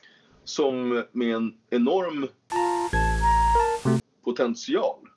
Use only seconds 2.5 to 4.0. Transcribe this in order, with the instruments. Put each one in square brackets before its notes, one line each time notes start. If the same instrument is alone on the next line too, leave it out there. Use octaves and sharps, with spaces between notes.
[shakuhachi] F4 [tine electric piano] A5 A#5
[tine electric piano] A1 G#6 [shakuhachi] A5
[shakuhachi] A#5
[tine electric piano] A#4 A5
[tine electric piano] C3 A3 [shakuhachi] F#4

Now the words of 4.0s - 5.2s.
potential.